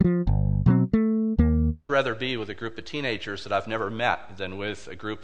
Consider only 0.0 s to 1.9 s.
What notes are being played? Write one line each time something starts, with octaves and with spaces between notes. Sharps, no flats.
F3 G3
G1
B2 F#3 A#3 C4
A3
D#2 A#3